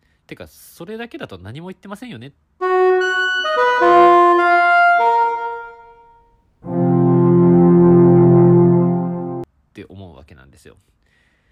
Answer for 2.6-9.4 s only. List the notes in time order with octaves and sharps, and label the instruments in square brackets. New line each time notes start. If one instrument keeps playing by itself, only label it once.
[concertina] F#4
F#6
D#5
B4
F4
F5
A#4
[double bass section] C3 F3 C4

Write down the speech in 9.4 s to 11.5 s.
て思うわけなんですよ。